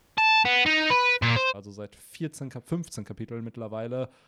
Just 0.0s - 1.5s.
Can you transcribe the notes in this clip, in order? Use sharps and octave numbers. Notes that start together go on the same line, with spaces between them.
A5
B3
D#4
B4
A#2
C5